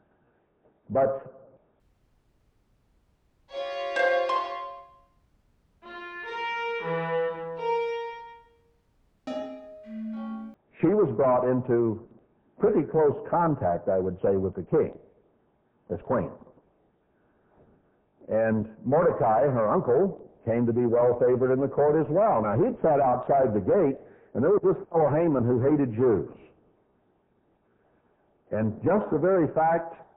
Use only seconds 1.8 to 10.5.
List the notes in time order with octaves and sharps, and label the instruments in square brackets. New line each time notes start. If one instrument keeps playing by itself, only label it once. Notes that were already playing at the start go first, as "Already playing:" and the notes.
[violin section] F4 G4 C#5
[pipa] C5 F5
C6
[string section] F4
A#4
E3
A#4
[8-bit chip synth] C4 [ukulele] G#4 D#5
[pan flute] A3
[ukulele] C#4 G4